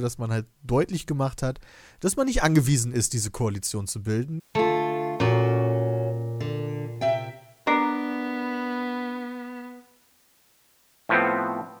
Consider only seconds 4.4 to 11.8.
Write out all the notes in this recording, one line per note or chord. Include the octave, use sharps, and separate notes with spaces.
D3 A3 F4
A#2 C#4 F#4
D3
C3 E5 G5
B3 D4 A#4
A2 F3 B3 C4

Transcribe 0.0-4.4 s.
dass man halt deutlich gemacht hat, dass man nicht angewiesen ist, diese Koalition zu bilden.